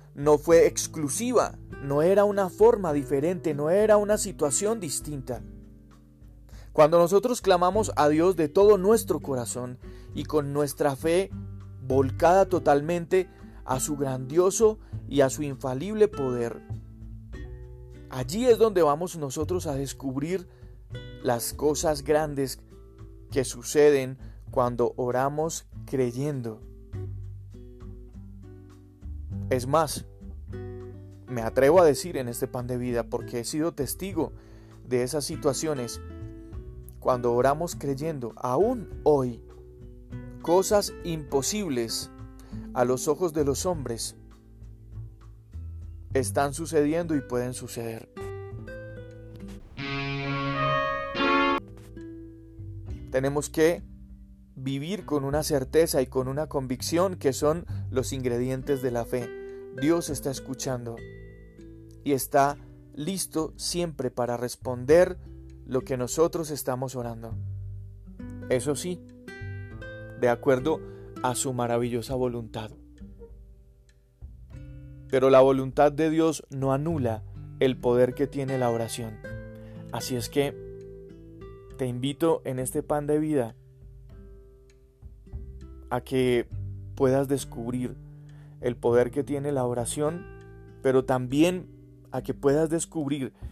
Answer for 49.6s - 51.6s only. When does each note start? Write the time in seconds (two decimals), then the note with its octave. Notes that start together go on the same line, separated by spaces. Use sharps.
49.78 C#3
50.24 C#4
50.55 C#5 D#5
51.16 C#4 F4 A4